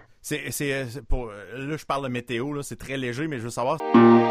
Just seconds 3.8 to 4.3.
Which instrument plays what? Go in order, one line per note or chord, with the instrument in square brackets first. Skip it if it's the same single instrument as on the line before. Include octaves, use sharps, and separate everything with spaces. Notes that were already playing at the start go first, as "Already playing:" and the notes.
Already playing: [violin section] A#3 D#4 G4
[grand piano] A#2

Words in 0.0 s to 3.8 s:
C'est, pour, là, je parle de météo, là, c'est très léger, mais je veux savoir,